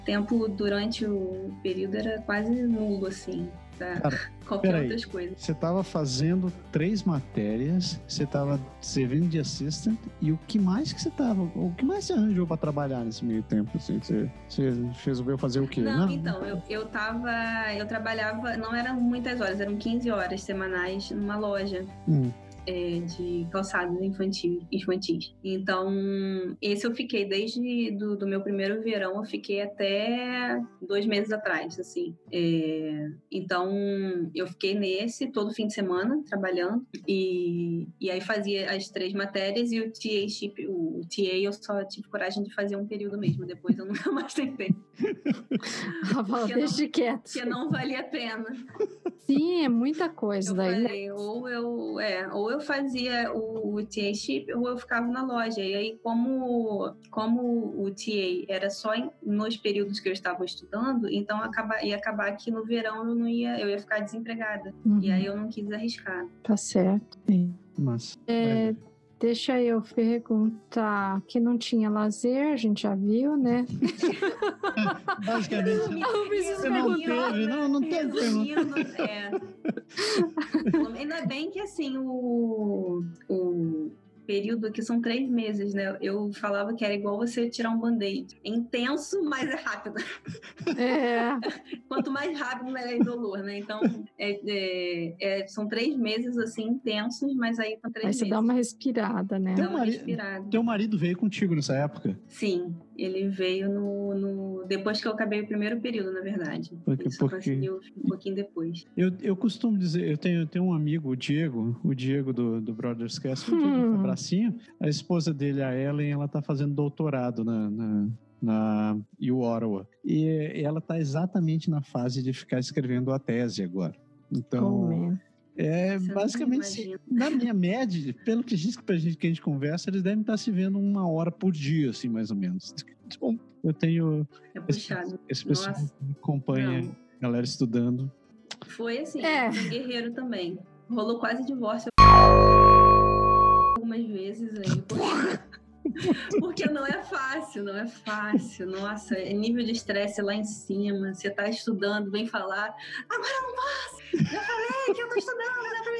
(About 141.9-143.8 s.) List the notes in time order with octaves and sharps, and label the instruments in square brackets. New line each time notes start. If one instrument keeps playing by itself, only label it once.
[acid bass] G#1 [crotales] C#6